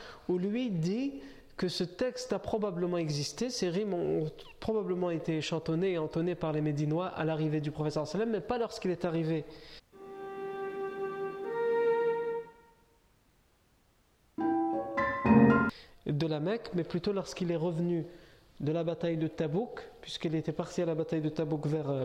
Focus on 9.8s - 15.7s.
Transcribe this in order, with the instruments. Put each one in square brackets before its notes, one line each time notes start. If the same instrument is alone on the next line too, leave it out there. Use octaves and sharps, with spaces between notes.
[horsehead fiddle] G4
A#4
[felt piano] E4 G5
C#5
C6 A6 B6
F1 C#3 A#3 A#5 A#6 D#7
C6 F6